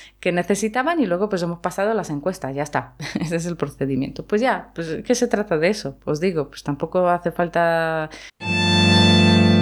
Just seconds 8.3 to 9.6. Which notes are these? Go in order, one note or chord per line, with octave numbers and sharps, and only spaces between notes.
G2 F3 A3 A5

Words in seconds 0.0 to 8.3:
que necesitaban y luego pues hemos pasado las encuestas, ya está. Ese es el procedimiento. Pues ya, pues ¿qué se trata de eso? Os digo, pues tampoco hace falta